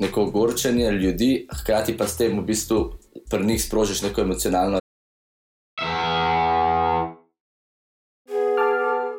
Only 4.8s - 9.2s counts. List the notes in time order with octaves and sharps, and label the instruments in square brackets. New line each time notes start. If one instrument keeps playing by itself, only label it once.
[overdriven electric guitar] E2 E5
[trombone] B3 [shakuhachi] G#4
[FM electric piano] A5 D6 F6